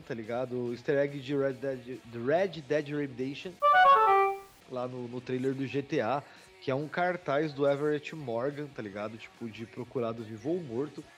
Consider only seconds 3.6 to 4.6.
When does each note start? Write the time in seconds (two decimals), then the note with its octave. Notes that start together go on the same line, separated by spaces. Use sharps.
3.63 D5
3.74 F#5
3.85 C#5
3.96 A4
4.07 G4